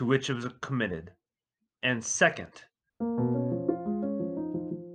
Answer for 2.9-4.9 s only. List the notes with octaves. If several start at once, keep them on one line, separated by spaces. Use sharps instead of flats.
A#3
B2
C#4
F3
F4
G#3
C#4
F3
D#4
F3
F3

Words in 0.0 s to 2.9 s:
which it was committed, and second,